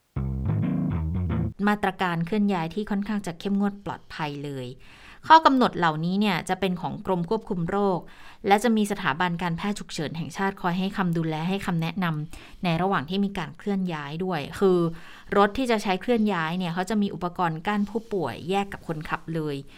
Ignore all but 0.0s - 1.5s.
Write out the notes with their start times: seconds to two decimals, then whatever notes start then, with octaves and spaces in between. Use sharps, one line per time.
0.16 C2
0.48 G#2 D#3 E3 G#3
0.62 D#3 F#3 A#3 C4
0.90 D1 D#2
1.14 F2
1.29 D#2 A2 E3 F3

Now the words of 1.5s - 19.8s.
มาตรการเคลื่อนย้ายที่ค่อนข้างจะเข้มงวดปลอดภัยเลยข้อกำหนดเหล่านี้เนี่ยจะเป็นของกรมควบคุมโรคและจะมีสถาบันการแพทย์ฉุกเฉินแห่งชาติคอยให้คำดูแลให้คำแนะนำในระหว่างที่มีการเคลื่อนย้ายด้วย คือรถที่จะใช้เคลื่อนย้ายเนี่ยเขาจะมีอุปกรณ์กั้นผู้ป่วยแยกกับคนขับเลย